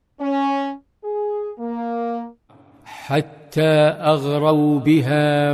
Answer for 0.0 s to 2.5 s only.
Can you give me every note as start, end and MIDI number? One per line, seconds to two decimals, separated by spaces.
0.19 0.71 61
1.04 1.52 68
1.59 2.27 58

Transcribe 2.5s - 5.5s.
حتى أغروا بها